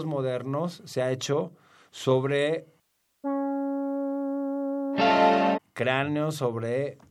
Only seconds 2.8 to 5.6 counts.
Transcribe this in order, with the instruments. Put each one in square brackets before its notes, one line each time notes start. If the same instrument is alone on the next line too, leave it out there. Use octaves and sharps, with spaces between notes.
[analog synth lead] C#4
[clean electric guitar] G3 A4 F5 [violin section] A3 F4 D#5